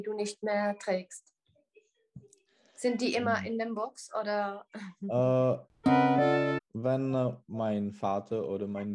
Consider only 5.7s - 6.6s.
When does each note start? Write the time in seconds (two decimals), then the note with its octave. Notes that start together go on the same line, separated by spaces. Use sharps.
5.86 C#3 C4 C#4 A#4 B4 D#5 F#5
6.18 F4 A4 D5